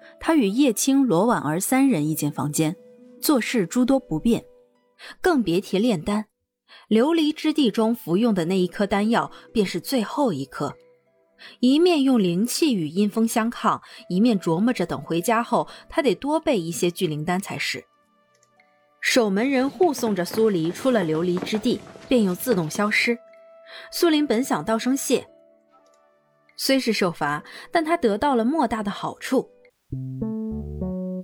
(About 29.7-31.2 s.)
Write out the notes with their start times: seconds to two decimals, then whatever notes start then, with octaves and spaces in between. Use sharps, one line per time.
29.92 C3
30.22 A3
30.51 D2
30.81 F#3